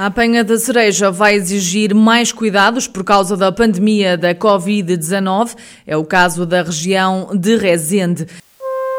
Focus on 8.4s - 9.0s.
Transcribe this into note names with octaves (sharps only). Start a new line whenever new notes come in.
C5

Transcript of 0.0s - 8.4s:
A apanha da cereja vai exigir mais cuidados por causa da pandemia da Covid-19. É o caso da região de Rezende.